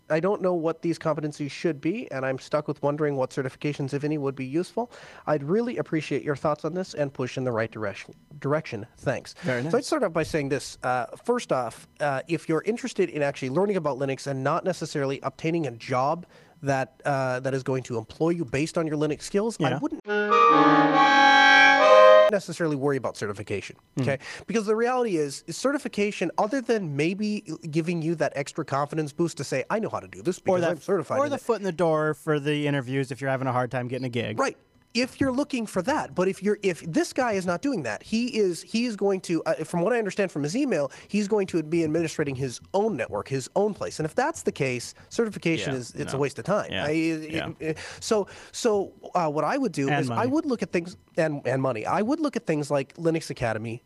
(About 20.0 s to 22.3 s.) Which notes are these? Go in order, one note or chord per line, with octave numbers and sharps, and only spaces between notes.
G#3
A#4 D6 D#6
D3 D#3 C#4
C#4 G5
C5 D#5